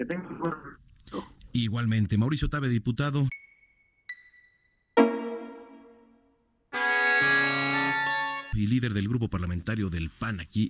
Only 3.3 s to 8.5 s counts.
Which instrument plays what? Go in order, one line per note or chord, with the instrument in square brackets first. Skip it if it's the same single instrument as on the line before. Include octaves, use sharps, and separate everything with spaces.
[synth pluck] C#7
B6
A#3 C#4 E4 A#4
[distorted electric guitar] B3 [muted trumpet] C#4 [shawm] G#4
[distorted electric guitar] C#3 D5
[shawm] A5
[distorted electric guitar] C#5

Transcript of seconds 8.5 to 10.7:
y líder del grupo parlamentario del PAN aquí